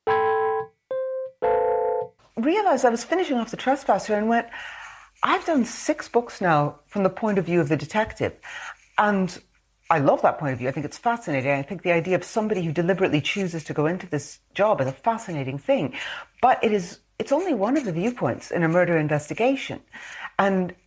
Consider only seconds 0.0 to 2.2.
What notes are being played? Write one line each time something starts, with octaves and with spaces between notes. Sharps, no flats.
A4 G5 B5 C6 G#6
C5
A4 B4 C5 F5 A5